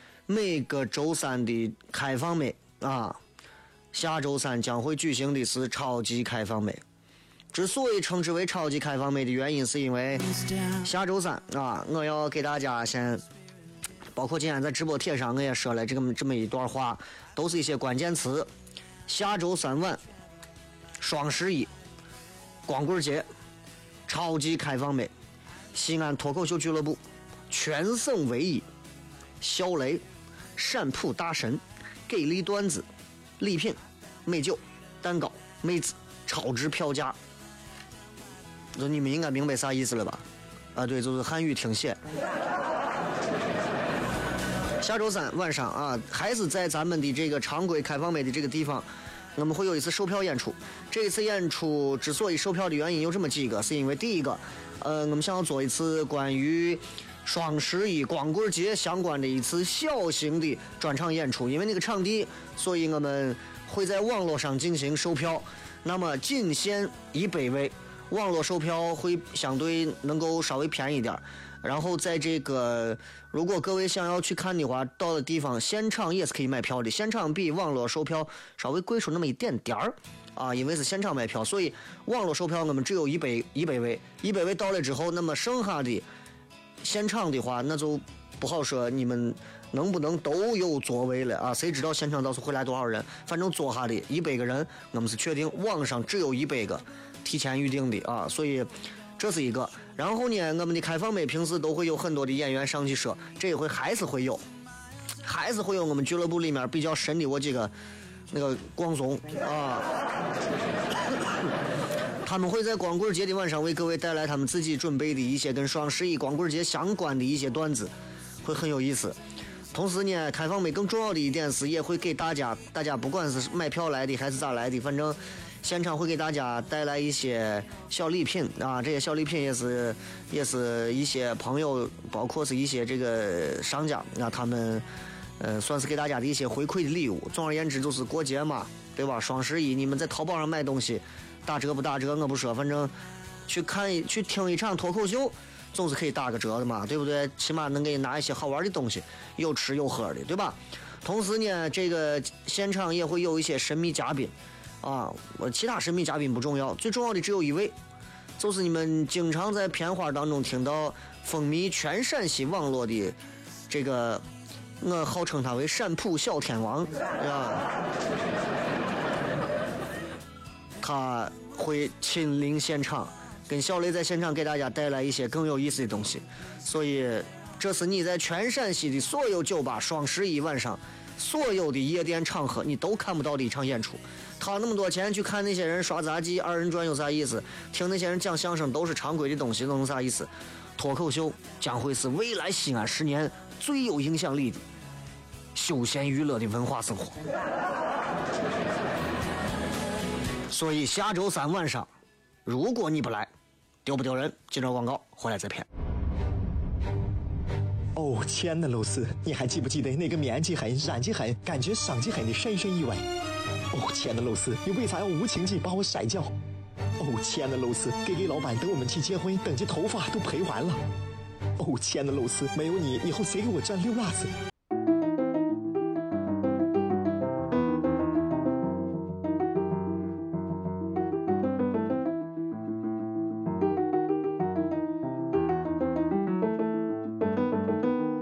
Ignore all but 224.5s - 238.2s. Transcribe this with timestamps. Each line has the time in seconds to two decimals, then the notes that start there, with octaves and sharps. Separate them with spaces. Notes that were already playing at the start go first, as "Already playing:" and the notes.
224.71 A2 F#4
224.87 E3 E4
225.02 E3 D#4
225.18 E3 C4
225.34 E3 D#4
225.49 A2
225.64 E3
225.75 G4
225.81 E3
225.96 E3 E4
226.11 G2 E4
226.27 G2 D#4
226.43 E3 C4
226.58 E3 E4
226.74 G2 G4
226.90 G2 F#4
227.05 E3 E4
227.21 C3 C4
227.37 E2
227.52 E2 B3
227.67 D#3
227.83 E2 C4
227.99 E2 D#4
228.15 E2 E4
228.31 C3 D#4
228.45 E3 C4
228.62 F#2
228.77 E3
228.93 F#2
229.09 F#2
229.24 E3 D#4
229.40 E3 F#4
229.55 F#2 G4
229.71 F#2
229.87 E3
230.02 E3
230.18 E3
230.33 F#2
230.50 F#2
230.65 F#2
230.80 E3
230.96 E3 F#4
231.11 E3 G4
231.27 G2 F#4
231.43 G2 C4
231.58 G2 B3
231.74 E3 A3
231.90 E3 C4
232.05 E3 E4
232.21 E3
232.36 E3
232.52 A2
232.67 A2
232.83 A2
232.99 A2
233.15 E3
233.30 A2
233.46 F#2
233.61 D#3 G4
233.77 D#3 F#4
233.92 D#3 F#4
234.08 D#3 G4
234.24 D#3 G4
234.39 F#2 F#4
234.55 D#3 E4
234.71 E3 D#4
234.87 E3
235.03 C3
235.18 E3
235.33 E2 G4
235.49 E3 F#4
235.65 E2 D#4
235.81 E2 C4
235.96 E3 D#4
236.11 E3 G3
236.27 E3 F#3
236.42 E3 A3
236.58 E3 A3
236.73 E3
236.89 A2
237.05 A2
237.21 G2 A3
237.37 D#3 B3
237.52 G2 A3
237.67 D#3 A3
237.83 D#3 B3
237.99 D#3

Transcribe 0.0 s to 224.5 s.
每个周三的开放麦啊。下周三将会举行的是超级开放麦。之所以称之为超级开放麦的原因，是因为下周三啊，我要给大家先，包括今天在直播帖上我也说了这么这么一段话，都是一些关键词。下周三晚，双十一，光棍节，超级开放麦，西安脱口秀俱乐部，全省唯一，小雷，陕普大神，给力段子。礼品、美酒、蛋糕、妹子，超值票价。那你们应该明白啥意思了吧？啊，对，就是汉语听写。下周三晚上啊，还是在咱们的这个常规开放麦的这个地方，我们会有一次售票演出。这一次演出之所以售票的原因有这么几个，是因为第一个，呃，我们想要做一次关于。双十一光棍节相关的一次小型的专场演出，因为那个场地，所以我们会在网络上进行售票，那么仅限一百位，网络售票会相对能够稍微便宜点。然后在这个，如果各位想要去看的话，到的地方现场也是可以买票的，现场比网络售票稍微贵出那么一点点儿啊，因为是现场买票，所以网络售票我们只有一百一百位，一百位到了之后，那么剩下的。现场的话，那就不好说，你们能不能都有座位了啊？谁知道现场到时候会来多少人？反正坐下的一百个人，我们是确定网上只有一百个提前预定的啊，所以这是一个。然后呢，我们的开放麦平时都会有很多的演员上去说，这一回还是会有，还是会有我们俱乐部里面比较神的我几个那个广总啊。他们会在光棍节的晚上为各位带来他们自己准备的一些跟双十一光棍节相关的一些段子，会很有意思。同时呢，开放麦更重要的一点是，也会给大家，大家不管是买票来的还是咋来的，反正现场会给大家带来一些小礼品啊，这些小礼品也是也是一些朋友，包括是一些这个商家啊，他们呃算是给大家的一些回馈的礼物。总而言之，就是过节嘛，对吧？双十一你们在淘宝上买东西，打折不打折我不说，反正去看一去听一场脱口秀，总是可以打个折的嘛，对不对？起码能给你拿一些好玩的东西，有吃有喝的，对吧？同时呢，这个现场也会有一些神秘嘉宾，啊，我其他神秘嘉宾不重要，最重要的只有一位，就是你们经常在片花当中听到风靡全陕西网络的这个，我号称他为陕普小天王，啊，他会亲临现场，跟小雷在现场给大家带来一些更有意思的东西，所以这是你在全陕西的所有酒吧双十一晚上。所有的夜店场合你都看不到的一场演出，掏那么多钱去看那些人刷杂技、二人转有啥意思？听那些人讲相声都是常规的东西，能有啥意思？脱口秀将会是未来西安十年最有影响力的休闲娱乐的文化生活。所以下周三晚上，如果你不来，丢不丢人？接着广告回来再骗。哦，亲爱的露丝，你还记不记得那个面积狠、染技狠、感觉伤及狠的深深意外？哦，亲爱的露丝，你为啥要无情地把我甩掉？哦，亲爱的露丝给给老板等我们去结婚，等这头发都赔完了。哦，亲爱的露丝，没有你，以后谁给我赚溜辣子？